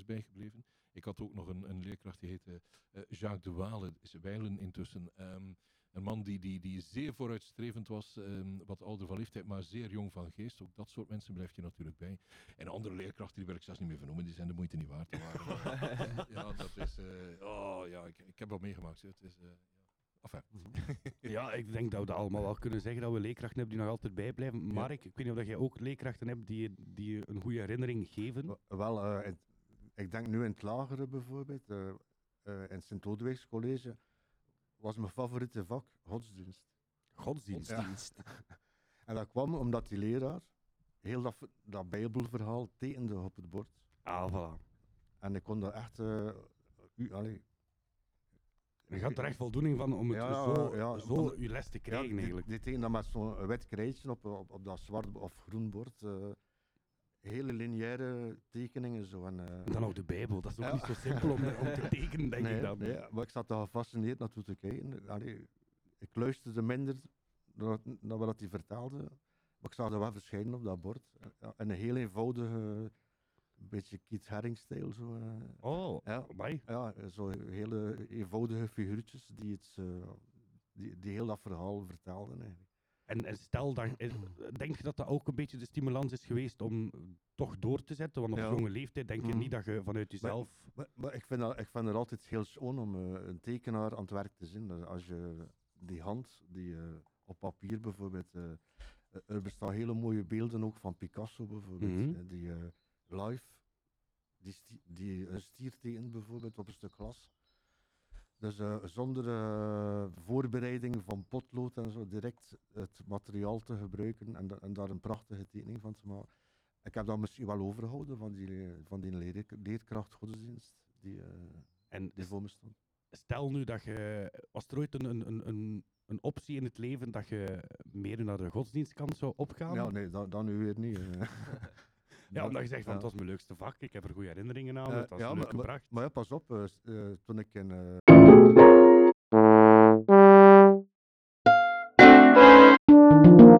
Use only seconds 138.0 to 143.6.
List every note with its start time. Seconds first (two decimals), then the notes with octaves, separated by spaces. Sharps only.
138.08 D#1 A1 E4 F4 D5 C#7
138.28 B2 A3 G4 G#4
138.56 C4 F4 G#4 A#4 C#5 A#5
139.34 A2
140.10 G3
141.46 F5
141.99 A3 C4 D4 F#4 F#5
142.36 C#4 D#4 B4 C5
142.89 D4
143.11 D#3
143.24 F3
143.39 A#3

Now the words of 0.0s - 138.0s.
bijgebleven. Ik had ook nog een, een leerkracht die heette eh, Jacques de Wale, is Wijlen intussen. Ehm, een man die, die, die zeer vooruitstrevend was, ehm, wat ouder van leeftijd, maar zeer jong van geest. Ook dat soort mensen blijf je natuurlijk bij. En andere leerkrachten, die wil ik zelfs niet meer vernoemen, die zijn de moeite niet waard. Ja, dat is... eh, oh ja, ik, ik heb dat meegemaakt. Het is... eh, ja. Enfin. Ja, ik denk dat we dat allemaal wel kunnen zeggen, dat we leerkrachten hebben die nog altijd bijblijven. Mark, ik weet niet of jij ook leerkrachten hebt die, je- die een goede herinnering geven. Wel- Wel, eh, het- ik denk nu in het lagere bijvoorbeeld, eh, eh, in Sint-Odewijks College, was mijn favoriete vak godsdienst. Godsdienst. Ja. En dat kwam omdat die leraar heel dat, dat bijbelverhaal tekende op het bord. Ah, voilà. En ik kon dat echt... eh, u, allee, Je gaat er echt voldoening van om het Ja, zo, ja, zo je les te krijgen eigenlijk. die tekende dat met zo'n wit krijtje op, op, op dat zwart of groen bord. eh, hele lineaire tekeningen zo. En, eh, dan ook de Bijbel, dat is ook Ja. niet zo simpel om, om te tekenen, denk nee, ik dan. nee, maar ik zat daar gefascineerd naartoe te kijken. Allee, ik luisterde minder naar, naar wat hij vertelde, maar ik zag er wel verschijnen op dat bord. En een heel eenvoudige, beetje Keith Haring-stijl. Zo, eh. Oh, Ja. amai. Ja, zo hele eenvoudige figuurtjes die, het, eh, die, die heel dat verhaal vertelden eigenlijk. En, en stel, dat, eh, denk je dat dat ook een beetje de stimulans is geweest om toch door te zetten? Want op Ja. jonge leeftijd denk je Mhm. niet dat je vanuit jezelf... Maar, maar ik, vind dat, ik vind het altijd heel schoon om eh, een tekenaar aan het werk te zien. Dus als je die hand, die eh, op papier bijvoorbeeld, er bestaan hele mooie beelden ook van Picasso bijvoorbeeld, Mhm. die live, die een stier tekent bijvoorbeeld op een stuk glas. Dus eh, zonder eh, voorbereiding van potlood en zo, direct het materiaal te gebruiken en, da- en daar een prachtige tekening van te maken. Ik heb dat misschien wel overgehouden van die, van die leer- leerkracht godsdienst die, eh, En die voor me stond. stel nu dat je... Was er ooit een, een, een, een, een optie in het leven dat je meer naar de godsdienstkant zou opgaan? Ja, nee, dat, dat nu weer niet. Ja, omdat je zegt van het was mijn leukste vak, ik heb er goede herinneringen aan, Eh, het was ja, leuk gebracht. maar ja, pas op, eh, eh, toen ik in,